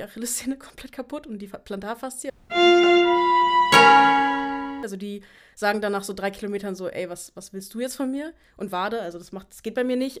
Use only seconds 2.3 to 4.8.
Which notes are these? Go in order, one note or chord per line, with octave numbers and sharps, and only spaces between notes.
F4 F5
B5
C#4 A#4 C#5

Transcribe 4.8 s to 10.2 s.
Also die sagen dann nach so drei Kilometern so, ey, was, was willst du jetzt von mir? Und Wade, also das macht, das geht bei mir nicht.